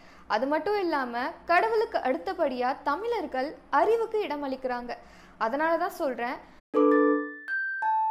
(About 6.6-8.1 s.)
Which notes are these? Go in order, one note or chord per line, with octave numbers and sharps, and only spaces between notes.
D4 A4 B4 D6
A6
G6
A5